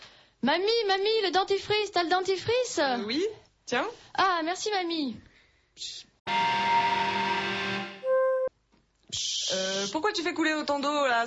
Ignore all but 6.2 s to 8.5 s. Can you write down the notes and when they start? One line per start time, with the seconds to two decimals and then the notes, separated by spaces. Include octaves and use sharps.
6.27 G3 F4 A#5
8.03 C5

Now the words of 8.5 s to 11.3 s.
Euh, pourquoi tu fais couler autant d'eau là?